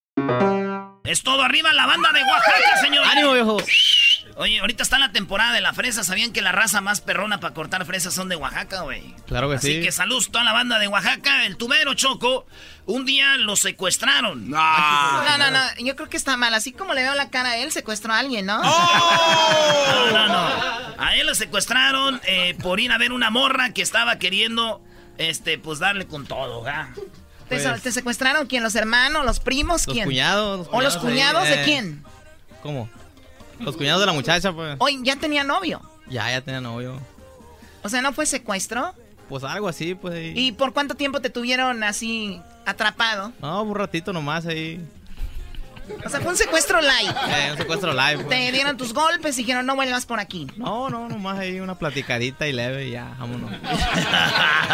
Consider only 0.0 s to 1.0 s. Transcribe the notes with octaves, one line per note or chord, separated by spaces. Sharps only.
C#3
B2
G3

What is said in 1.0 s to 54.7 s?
Es todo arriba la banda de Oaxaca, señor. ¡Ánimo, viejo! Oye, ahorita está la temporada de la fresa. ¿Sabían que la raza más perrona para cortar fresas son de Oaxaca, güey? Claro que sí. Así que saludos a toda la banda de Oaxaca. El tubero Choco, un día lo secuestraron. No. no, no, no. Yo creo que está mal. Así como le veo la cara a él, secuestró a alguien, ¿no? ¡Oh! no, no, no. A él lo secuestraron eh, por ir a ver una morra que estaba queriendo, este, pues darle con todo, ¿verdad? ¿Te, pues secuestraron quién? ¿Los hermanos? ¿Los primos? ¿Quién? Los cuñados. ¿O los cuñados de quién? ¿Cómo? Los cuñados de la muchacha, pues. Oye, ¿ya tenía novio? Ya, ya tenía novio. O sea, ¿no fue secuestro? Pues algo así, pues. ¿Y por cuánto tiempo te tuvieron así atrapado? No, un ratito nomás ahí. O sea, fue un secuestro live. Eh, un secuestro live. Pues. Te dieron tus golpes y dijeron, no vuelvas por aquí. No, no, nomás ahí una platicadita y leve y ya, vámonos.